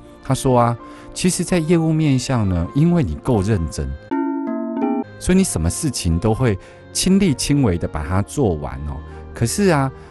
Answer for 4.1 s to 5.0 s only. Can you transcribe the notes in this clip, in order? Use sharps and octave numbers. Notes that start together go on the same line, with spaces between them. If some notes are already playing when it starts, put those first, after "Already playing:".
C#4 E4
A#3
C#4
B3 G#4